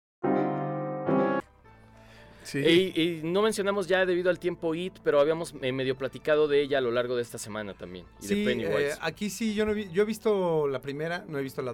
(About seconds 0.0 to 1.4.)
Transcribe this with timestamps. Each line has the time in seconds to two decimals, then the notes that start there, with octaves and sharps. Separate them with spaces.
0.23 D3 G3 C4 D#4 F4
1.07 E3 G3 C4 C#4 E4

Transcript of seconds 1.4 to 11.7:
Sí. Y, y no mencionamos ya debido al tiempo IT, pero habíamos eh, medio platicado de ella a lo largo de esta semana también. Y Sí, de Pennywise. eh, aquí sí, yo no vi- yo he visto la primera, no he visto la